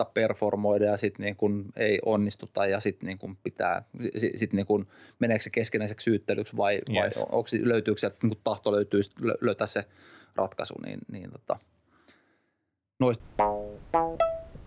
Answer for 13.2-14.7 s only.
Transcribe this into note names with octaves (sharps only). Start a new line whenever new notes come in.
G#2
E3
E5